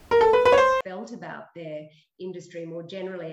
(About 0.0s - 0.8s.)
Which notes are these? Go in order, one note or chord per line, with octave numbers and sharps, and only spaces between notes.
A#4
A4
B4
B4
C#5
C5